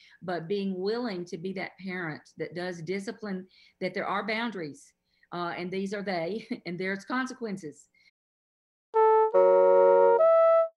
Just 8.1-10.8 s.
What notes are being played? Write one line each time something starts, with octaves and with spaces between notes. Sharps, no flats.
A4
F#3 A#4
E5